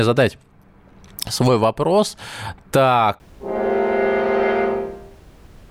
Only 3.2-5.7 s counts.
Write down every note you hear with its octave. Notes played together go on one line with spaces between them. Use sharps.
A2 C3 F3 G#3 A#3 G4